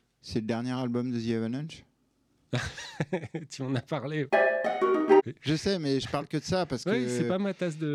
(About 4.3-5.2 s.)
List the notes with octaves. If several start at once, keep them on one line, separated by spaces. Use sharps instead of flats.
C5 D5 E5 G#5
D#5 F#5
F#4 A#4
D#4
D#4 G4 A4 A#5